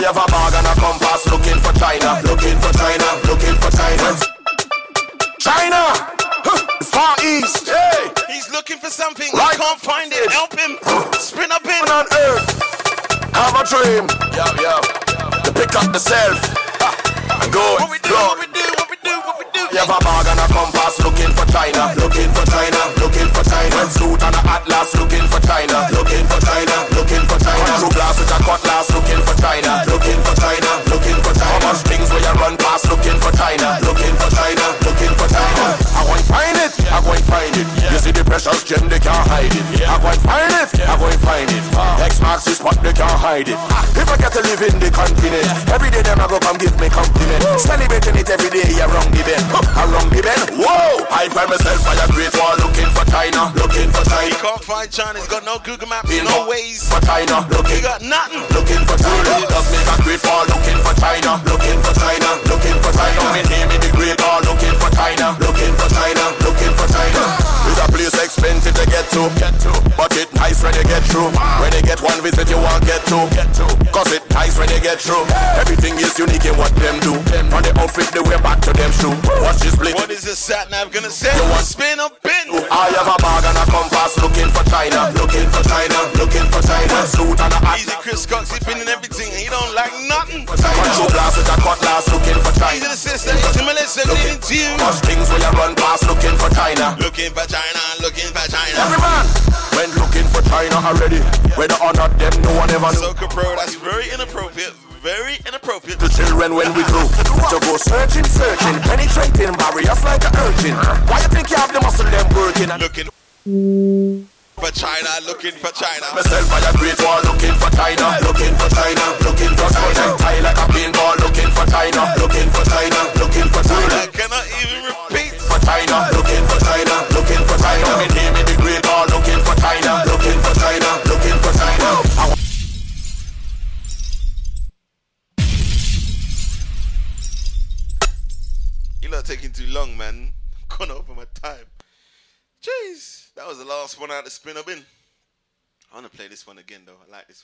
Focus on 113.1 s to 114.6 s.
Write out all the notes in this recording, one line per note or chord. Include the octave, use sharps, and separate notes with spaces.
G3